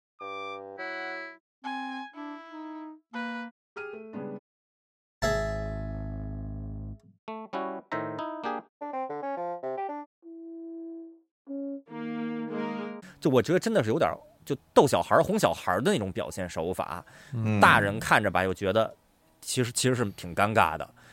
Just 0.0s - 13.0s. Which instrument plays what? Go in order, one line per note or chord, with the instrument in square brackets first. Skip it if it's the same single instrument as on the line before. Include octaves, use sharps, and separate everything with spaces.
[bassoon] G2 [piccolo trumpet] D6
[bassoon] F#3 [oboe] E4 [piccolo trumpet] F#5
[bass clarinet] C4 [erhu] G#5
[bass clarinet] D4 [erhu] E4
[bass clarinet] D#4
[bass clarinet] A#3 [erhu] B4
[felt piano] G4 G#4 F6 D#7
A3
C#3 G3 G#3 B3 D4
[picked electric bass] G#1 [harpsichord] G#4 E5 A5
[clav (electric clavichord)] A3
G3 C#4 E4 F#4
A2 D#3 C5 E5 A#5
D#4 E4
A#3 D4 G4 G#4
[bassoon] D4
C4
D3
C#4
F3
C3
G4
D4
[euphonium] E4
C#4
[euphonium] D#3 [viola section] A#3
[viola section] G#3 A#3 A#4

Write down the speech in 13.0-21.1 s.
就我觉得真的是有点就逗小孩、哄小孩的那种表现手法。大人看着吧，又觉得其实其实是挺尴尬的，